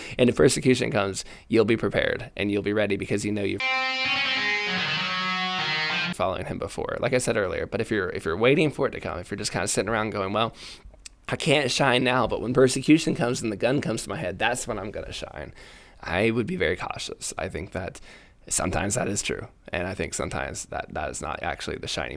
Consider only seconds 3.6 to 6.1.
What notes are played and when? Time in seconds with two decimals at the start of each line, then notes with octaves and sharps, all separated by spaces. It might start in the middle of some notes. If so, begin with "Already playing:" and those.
Already playing: C4
4.06 C#4
4.16 C#4
4.26 C4
4.37 G#3
4.67 F#3
4.78 D#3
4.88 D#3
4.98 F#3
5.60 D#3
5.91 F3